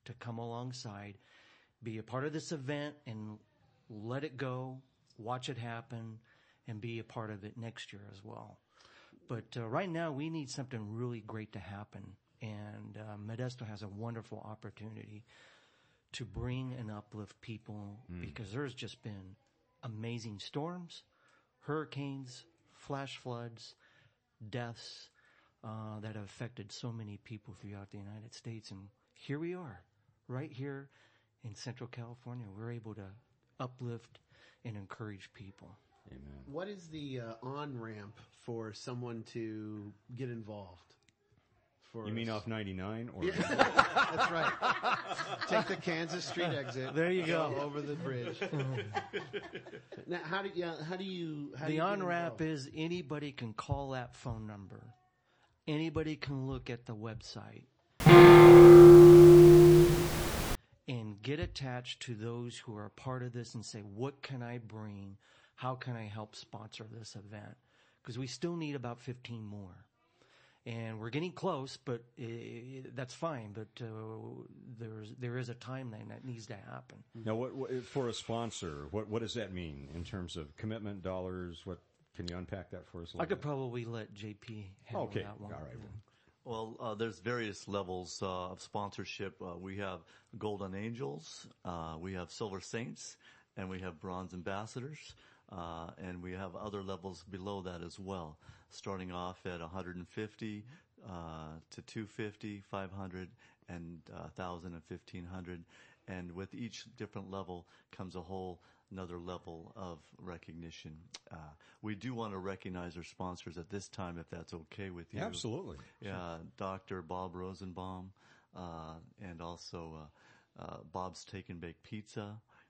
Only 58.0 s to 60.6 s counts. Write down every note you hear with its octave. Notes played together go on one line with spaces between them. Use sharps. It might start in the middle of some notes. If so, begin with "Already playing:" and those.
D#3 F4